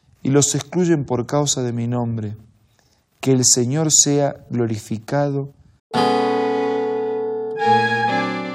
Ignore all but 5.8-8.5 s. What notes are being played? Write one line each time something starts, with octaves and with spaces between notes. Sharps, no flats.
B2 G#3 C#4 A4 B4
A#2 A3 A#4 G#5
F#3 C4 D4 D5